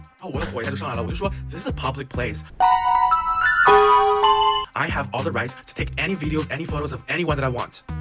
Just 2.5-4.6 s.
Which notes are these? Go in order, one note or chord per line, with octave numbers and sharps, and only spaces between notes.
F#5 A#5 B5
B5
E6
F6 F#6 A6
G#4 G5 B5 C#6 D#6
A5 C6 F#7